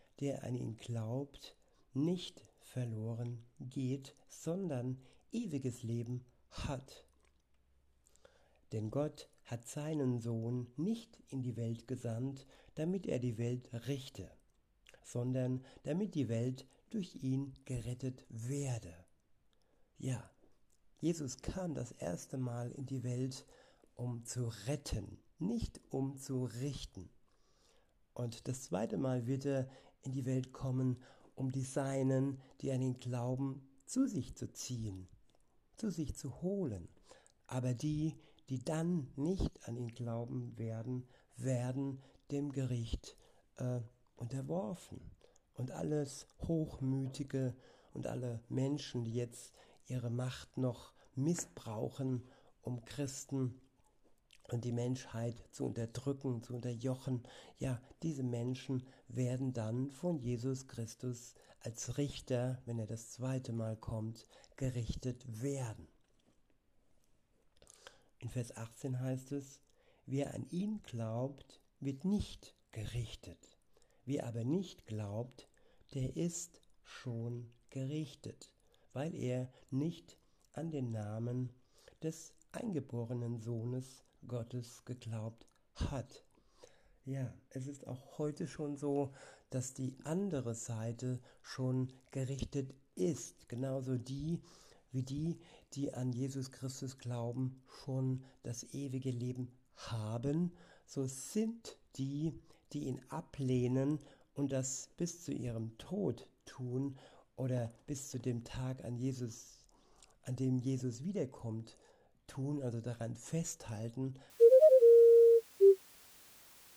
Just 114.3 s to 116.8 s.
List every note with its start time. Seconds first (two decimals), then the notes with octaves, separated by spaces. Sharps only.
114.40 A#4
114.51 C5
114.61 D#5
114.70 C5
114.81 A#4
115.61 G4